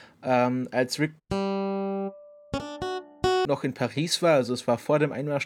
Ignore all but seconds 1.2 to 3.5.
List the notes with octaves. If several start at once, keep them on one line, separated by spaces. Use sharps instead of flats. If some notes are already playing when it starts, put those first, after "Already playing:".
G3
C#4
D4
F#4
F#4